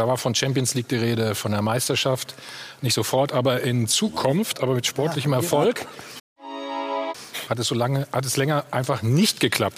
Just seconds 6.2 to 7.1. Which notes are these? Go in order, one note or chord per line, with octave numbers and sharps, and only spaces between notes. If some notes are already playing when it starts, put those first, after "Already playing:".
C#4 E4 G#4 A#5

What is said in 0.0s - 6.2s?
Da war von Champions League die Rede, von der Meisterschaft. Nicht sofort, aber in Zukunft, aber mit sportlichem Erfolg